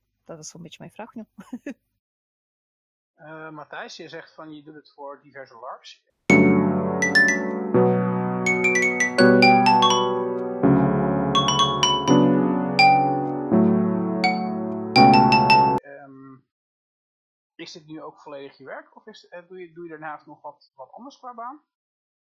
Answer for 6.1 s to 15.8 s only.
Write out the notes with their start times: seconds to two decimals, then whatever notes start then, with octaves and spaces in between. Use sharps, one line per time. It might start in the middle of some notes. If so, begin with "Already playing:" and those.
6.29 G2 D3 F#3 A3 C#4 C#7
7.02 B6
7.15 A6
7.28 B6
7.74 B2 F#3 B3
8.46 C#7
8.64 D7
8.75 B6
8.82 C#7
9.00 B6
9.18 B2 G3 B3 F#4 C#5 F#6
9.42 G5
9.66 A5
9.82 C#6
9.90 B5
10.63 D2 C#3 F#3 C#4
11.35 C#6
11.48 B5
11.59 C#6
11.83 B5
12.08 C#3 F#3 B3 D4 B5
12.79 G5
13.51 A2 F#3 A3
14.24 F#5
14.96 C#2 B2 A3 C#4 F#4 G5
15.14 A5
15.32 A5
15.50 A5